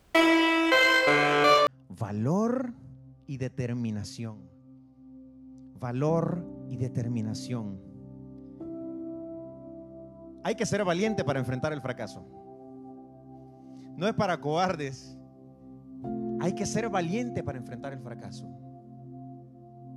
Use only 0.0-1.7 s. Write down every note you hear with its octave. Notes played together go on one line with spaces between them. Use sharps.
E4
C5
D3
D5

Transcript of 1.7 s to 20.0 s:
Valor y determinación. Valor y determinación. Hay que ser valiente para enfrentar el fracaso. No es para cobardes. Hay que ser valiente para enfrentar el fracaso.